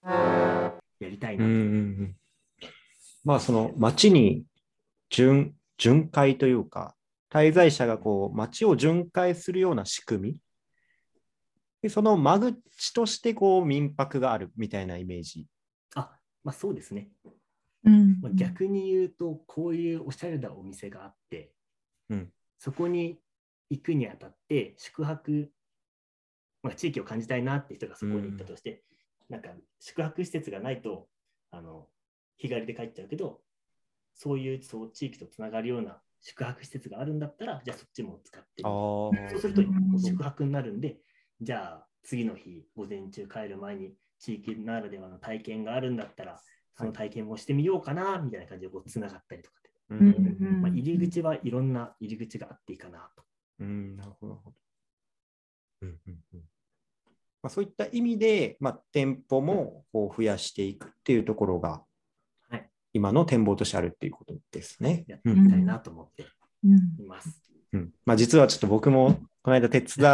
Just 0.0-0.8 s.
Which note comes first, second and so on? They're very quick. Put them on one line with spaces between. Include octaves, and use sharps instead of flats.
F#3 F3 G#2 F2 C3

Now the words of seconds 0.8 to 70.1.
やりたいなと。うんうんうんまあその街に巡巡回というか、滞在者がこう街を巡回するような仕組み。でその間口としてこう民泊があるみたいなイメージ。あ、まあそうですね。うんまあ、逆に言うと、こういうおしゃれなお店があって、うんそこに行くにあたって、宿泊、まあ、地域を感じたいなって人がそこに行ったとして、なんか宿泊施設がないとあの日帰りで帰っちゃうけど、そういうそう地域とつながるような宿泊施設があるんだったら、じゃあそっちも使って。そうするとうん宿泊になるんで、じゃあ次の日、午前中帰る前に地域ならではの体験があるんだったら、その体験もしてみようかな、みたいな感じでこうつながったりとかで、ううんうんまあ、入り口はいろんな入り口があっていいかなと。うん、なるほど。なるほどうんうんうんまあ、そういった意味で、まあ、店舗もこう増やしていくっていうところが、はい今の展望としてあるっていうことですね。やっていきたいなと思ってうんいます。うんまあ、実はちょっと僕もこの間手伝